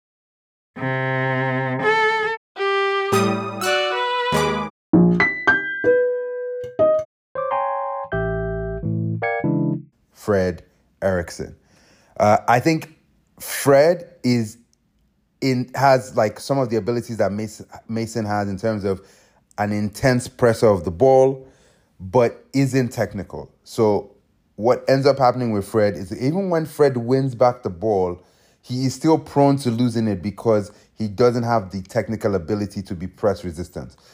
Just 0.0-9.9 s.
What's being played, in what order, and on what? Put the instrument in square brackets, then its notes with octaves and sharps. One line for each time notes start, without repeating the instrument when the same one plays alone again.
[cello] C3
A4
[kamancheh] G4
[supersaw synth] A2 G3 D#6
[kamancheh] F#4 D5 [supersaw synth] E6 F#6
[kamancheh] B4
[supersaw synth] D#2 G#3 D6
[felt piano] A#1
B6
G6
B4
D#5
[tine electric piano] C5 C#5 D6
C#5 G5 G#5 A#5 C6
A1 G4 E5 G6
A2 E3
A#4 D5 F5 G5 G#6 C#7
C#3 E3 G#3 D4 E4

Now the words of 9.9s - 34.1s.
Fred, Eriksen. Uh, I think Fred is in has like some of the abilities that Mason, Mason has in terms of an intense presser of the ball, but isn't technical. So what ends up happening with Fred is even when Fred wins back the ball, he is still prone to losing it because he doesn't have the technical ability to be press resistant.